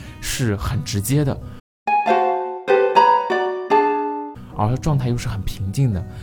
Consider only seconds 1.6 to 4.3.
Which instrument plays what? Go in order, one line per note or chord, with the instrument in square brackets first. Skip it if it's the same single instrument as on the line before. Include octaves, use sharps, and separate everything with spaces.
[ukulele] G#5
F#4 C5 F5 A5
G4 A4 B4 C5
B4 C#5 A#5 B5
F#4 D5
D4 G#4 A5